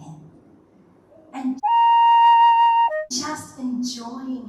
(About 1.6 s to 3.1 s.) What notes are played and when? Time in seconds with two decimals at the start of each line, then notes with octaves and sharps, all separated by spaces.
1.63 G#5
1.67 A#5
2.89 D#5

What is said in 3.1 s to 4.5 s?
just enjoying